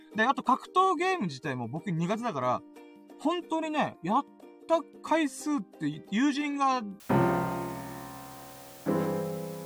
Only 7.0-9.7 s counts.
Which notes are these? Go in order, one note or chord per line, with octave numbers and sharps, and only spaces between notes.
C#2 C3 F3
G2 E3 G#3 C4